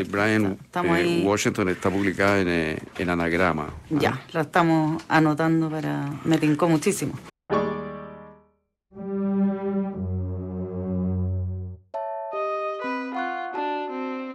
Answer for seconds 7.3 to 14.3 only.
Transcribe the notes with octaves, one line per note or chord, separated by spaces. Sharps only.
D#2 G3 G#3 D5 C#6
G3
F#2
C#5 E5 A5
G4 D#5
C4 B4 B5
F4 F#5 C#6 F#6
D4 F#4 A5
C4